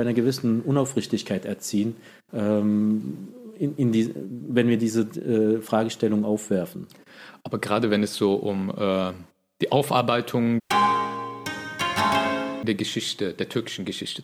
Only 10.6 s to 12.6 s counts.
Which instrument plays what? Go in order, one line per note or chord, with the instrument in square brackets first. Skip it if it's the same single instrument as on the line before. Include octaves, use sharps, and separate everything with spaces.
[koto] A#2 G#3 C#4 G4
D#4
F4 C#5
G#3 A3 C#4 D#4
C#4 C5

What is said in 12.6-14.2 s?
der Geschichte, der türkischen Geschichte